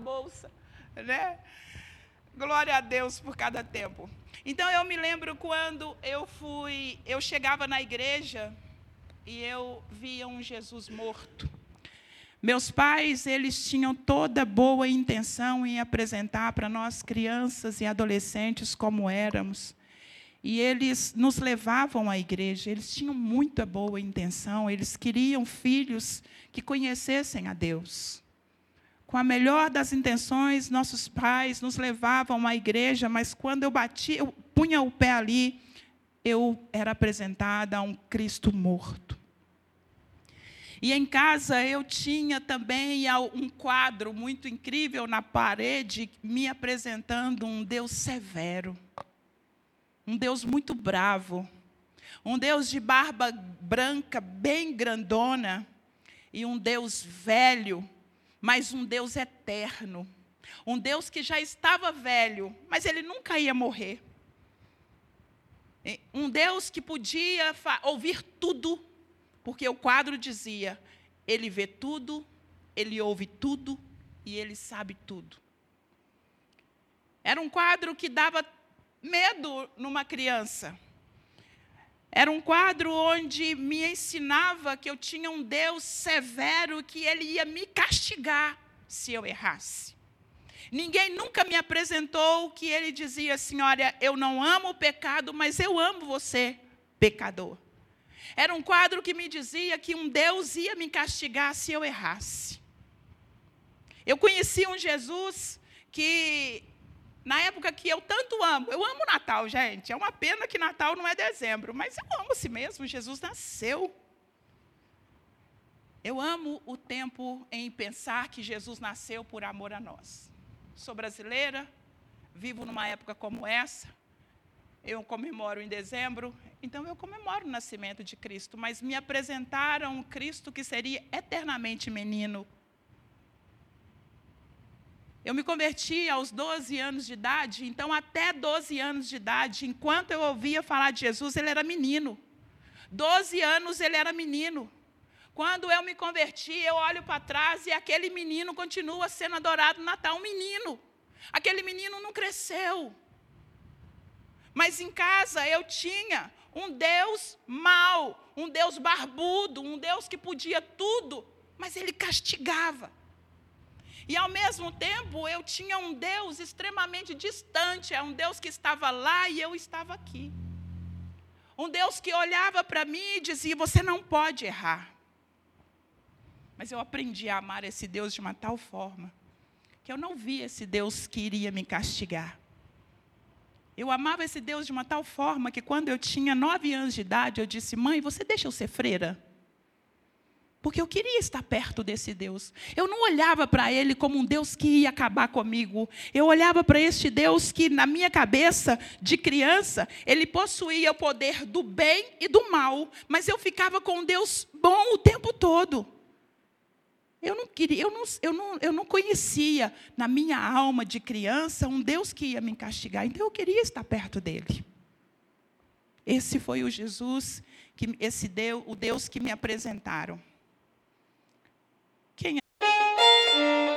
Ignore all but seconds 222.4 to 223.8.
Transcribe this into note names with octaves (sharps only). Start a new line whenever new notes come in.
G#4
A#4 F5
D4